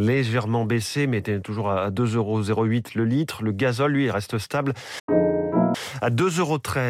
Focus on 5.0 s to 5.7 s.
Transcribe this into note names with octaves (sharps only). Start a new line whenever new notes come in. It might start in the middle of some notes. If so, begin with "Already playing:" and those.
F2 D3 F3 G#3 D#4
B2 F#3 A#3 E4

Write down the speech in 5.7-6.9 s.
à 2,13 euros.